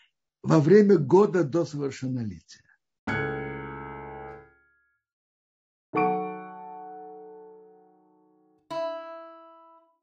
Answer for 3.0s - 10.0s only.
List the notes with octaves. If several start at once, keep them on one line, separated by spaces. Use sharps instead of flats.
C#2 A2 F6 F#6 G#6 C#7
D#3 F#3 A4 F#5 C#6 D7
E4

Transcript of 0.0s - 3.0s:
во время года до совершеннолетия.